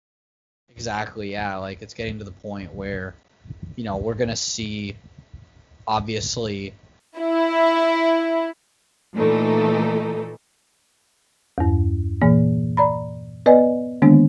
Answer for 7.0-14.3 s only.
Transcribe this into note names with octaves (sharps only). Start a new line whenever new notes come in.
E4
A#2 E3 A3 D#4 A4
E2 G2
A#2 E3 A#3
D5 A#5 B5
B3 B4 D5 D#5 G#5
D3 D#3 G#3 A#3 B3 D4